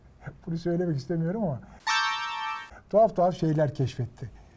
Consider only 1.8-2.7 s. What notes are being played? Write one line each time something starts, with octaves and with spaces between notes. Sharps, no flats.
A5 A#5 C#6 D6 E6 G6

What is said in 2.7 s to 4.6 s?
tuhaf tuhaf şeyler keşfetti.